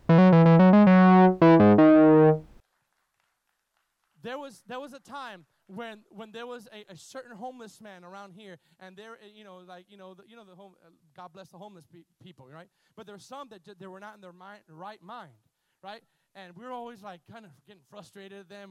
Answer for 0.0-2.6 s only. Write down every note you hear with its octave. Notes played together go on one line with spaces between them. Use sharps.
E3
F#3
E3
E3
F#3
G#3
F#3
E3
G#2
D#3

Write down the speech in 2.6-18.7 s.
there was there was a time when when there was a, a, certain homeless man around here and there you know like you know the, you know the home uh, god bless the homeless pe- people right but there were some that j- they were not in their mind, right mind right and we are always like kind of getting frustrated at them.